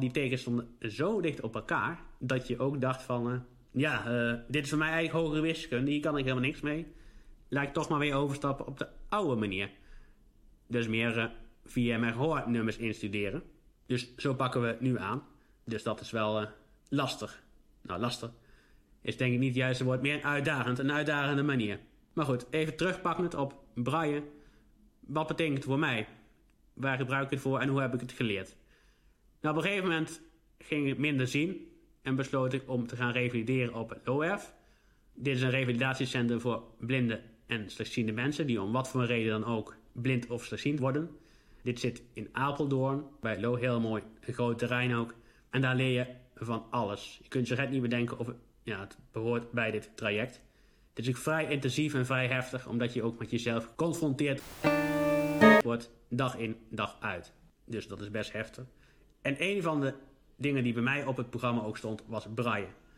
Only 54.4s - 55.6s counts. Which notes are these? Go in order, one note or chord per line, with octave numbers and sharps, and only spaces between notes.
D#3 D4 D5
A3 D#4 G#4 C#5 D#5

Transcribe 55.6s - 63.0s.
wordt, dag in, dag uit. Dus dat is best heftig. En een van de dingen die bij mij op het programma ook stond, was braille.